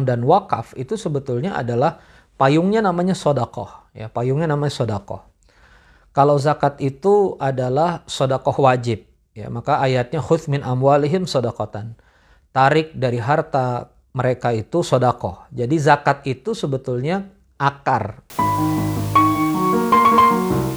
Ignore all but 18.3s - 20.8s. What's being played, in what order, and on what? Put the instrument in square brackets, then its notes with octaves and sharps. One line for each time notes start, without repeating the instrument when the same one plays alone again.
[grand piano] G#1 B5
D#3
G#1
G#1
D#3 C#6
D#3
F#3
A#3
A#3 C6
C#6
A#3
C6
F#3
C2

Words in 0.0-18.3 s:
dan wakaf itu sebetulnya adalah payungnya namanya sodakoh. Ya, payungnya namanya sodakoh. Kalau zakat itu adalah sodakoh wajib. Ya, maka ayatnya khudh min amwalihim sodakotan. Tarik dari harta mereka itu sodakoh. Jadi zakat itu sebetulnya akar